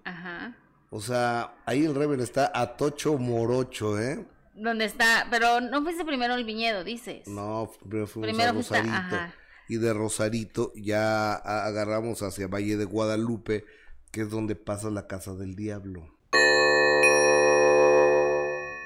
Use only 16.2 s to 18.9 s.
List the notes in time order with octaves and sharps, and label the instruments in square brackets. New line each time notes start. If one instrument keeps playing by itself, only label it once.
[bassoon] D2 [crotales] C#6 A6 A#6
[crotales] D#7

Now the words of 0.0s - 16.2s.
Ajá. O sea, ahí el Reven está a Tocho Morocho, ¿eh? ¿Dónde está? Pero no fuiste primero al viñedo, dices. No, primero fuimos Primero a Rosarito. Y de Rosarito ya agarramos hacia Valle de Guadalupe, que es donde pasa la Casa del Diablo.